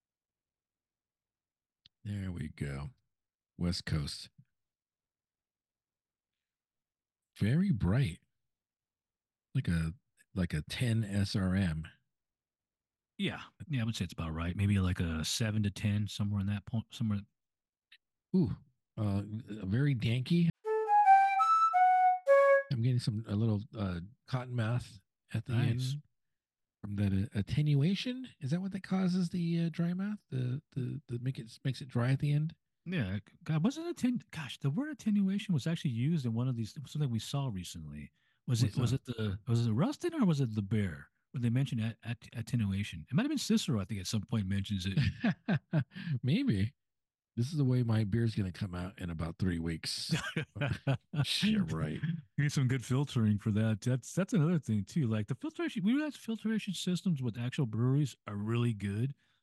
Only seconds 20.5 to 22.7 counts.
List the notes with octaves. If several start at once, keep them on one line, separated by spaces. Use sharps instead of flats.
A4
G#5
G5
E6
F#5
C#5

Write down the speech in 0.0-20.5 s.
There we go. West Coast. Very bright. Like a like a 10 SRM. Yeah. Yeah, I would say it's about right. Maybe like a seven to ten, somewhere in that point somewhere. Ooh, uh very danky.